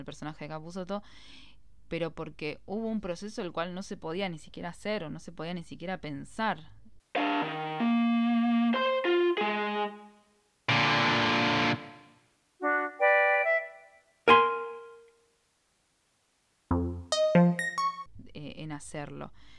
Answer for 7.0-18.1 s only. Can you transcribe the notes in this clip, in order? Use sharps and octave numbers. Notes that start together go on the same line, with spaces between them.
D4 F5
D#3
A#3
C5 C6
F4
G#3 G#4
A#2 D3
D4 F#4
B4 D5 G5
E5
A#4 G#5 C6
F2
D#5
F3
A#6
C#6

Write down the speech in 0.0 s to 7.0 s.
personaje de Capuzotto, pero porque hubo un proceso el cual no se podía ni siquiera hacer o no se podía ni siquiera pensar